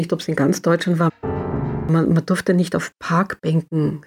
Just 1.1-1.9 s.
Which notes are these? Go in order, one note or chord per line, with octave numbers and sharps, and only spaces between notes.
G1 F2 C#3 F#3 G4 A4
E1 D2 C#3 F3